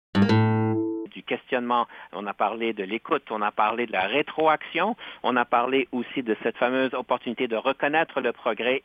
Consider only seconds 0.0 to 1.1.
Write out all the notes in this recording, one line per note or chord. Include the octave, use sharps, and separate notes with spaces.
G2
A#3
A2